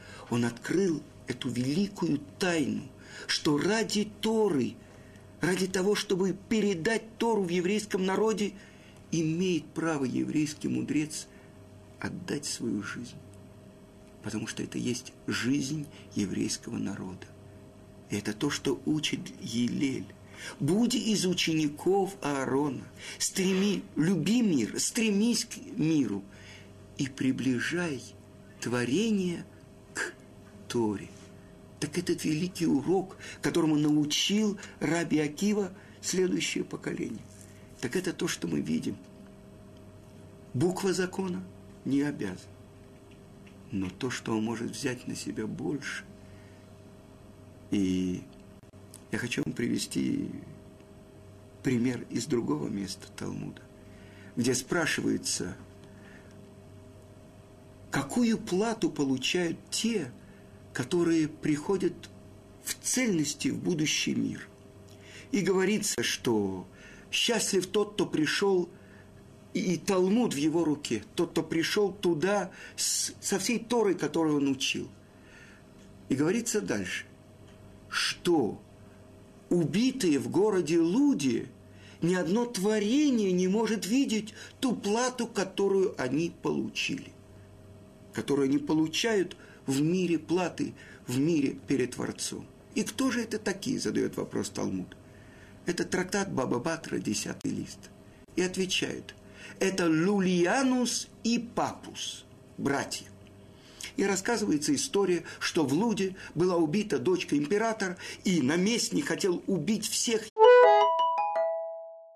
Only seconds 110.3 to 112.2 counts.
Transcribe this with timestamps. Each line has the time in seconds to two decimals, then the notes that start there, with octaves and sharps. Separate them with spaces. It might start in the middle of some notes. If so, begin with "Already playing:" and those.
110.39 A4
110.44 B4 B5
110.63 G#4 E5
110.81 B5
110.99 B5
111.18 G#5
111.36 E5